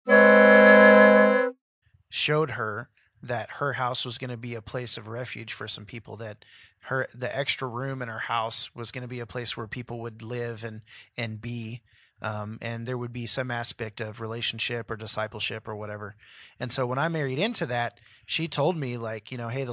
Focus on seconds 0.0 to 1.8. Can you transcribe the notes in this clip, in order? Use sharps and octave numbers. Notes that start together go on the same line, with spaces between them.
G#3 C4 B4 C#5 E6